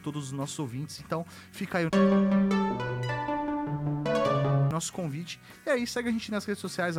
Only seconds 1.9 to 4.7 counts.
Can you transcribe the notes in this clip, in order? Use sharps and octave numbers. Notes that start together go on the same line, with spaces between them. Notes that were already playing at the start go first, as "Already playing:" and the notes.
G3 C#5
G3
G3
G3 A4
B2
B4
B2
B5
D4 A5
D4
D4
D3
D3
A3 B4
C#5
C#3 D5
C#3